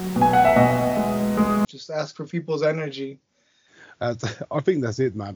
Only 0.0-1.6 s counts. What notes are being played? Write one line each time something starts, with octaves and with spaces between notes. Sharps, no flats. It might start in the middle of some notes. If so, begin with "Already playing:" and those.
Already playing: F#3
B2
G#5
F#5
E5
B2 D#5
G#3
G#3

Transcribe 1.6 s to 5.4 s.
Just ask for people's energy. Uh, I think that's it, man.